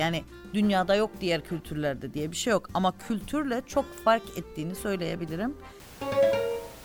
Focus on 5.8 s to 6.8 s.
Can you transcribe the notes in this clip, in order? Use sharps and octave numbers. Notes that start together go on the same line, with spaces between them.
C#4
C#4
E4
A#4